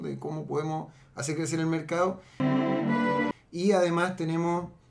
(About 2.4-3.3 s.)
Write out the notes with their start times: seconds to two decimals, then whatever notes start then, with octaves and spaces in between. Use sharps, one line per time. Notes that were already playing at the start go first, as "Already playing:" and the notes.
Already playing: D3 G3 C4 E4
2.86 D#2 D3 G3 A#3 D4 B4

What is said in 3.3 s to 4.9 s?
Y además tenemos